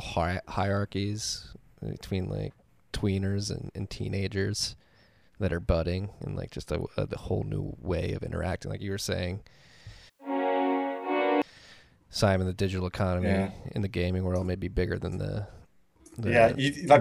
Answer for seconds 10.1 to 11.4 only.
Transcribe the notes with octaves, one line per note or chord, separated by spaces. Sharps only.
A#3 C#4 F#4
A#3 D4 F#4 B4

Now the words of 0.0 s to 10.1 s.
hi- hierarchies between like tweeners and, and teenagers that are budding, and like just a, a, whole new way of interacting. Like you were saying,